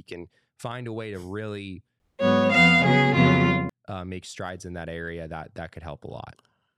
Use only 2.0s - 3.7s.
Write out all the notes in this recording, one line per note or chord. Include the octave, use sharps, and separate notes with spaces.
G#2 F#3 B3 C#5
F2 F3 B3 F5
C#3 F#3 B3 G#4
F2 C#3 F#3 B3 F4